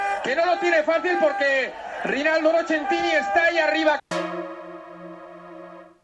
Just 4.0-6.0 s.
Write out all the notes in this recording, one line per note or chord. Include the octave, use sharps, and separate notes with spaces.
F3 E4 F4 C#5 D#5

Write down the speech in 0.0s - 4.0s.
que no lo tiene fácil porque Rinaldo Nocentini está ahí arriba.